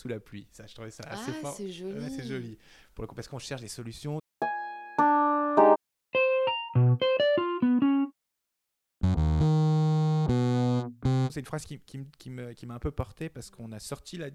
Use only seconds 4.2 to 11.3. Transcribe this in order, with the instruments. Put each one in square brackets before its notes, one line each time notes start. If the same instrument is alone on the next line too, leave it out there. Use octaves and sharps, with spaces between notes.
[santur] G#5
D4
G#3 D#4 G4
[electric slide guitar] C5
A#5
B2
C5
D5
F4
B3
C#4
[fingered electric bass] F#2
D#2
D#3
B2
C3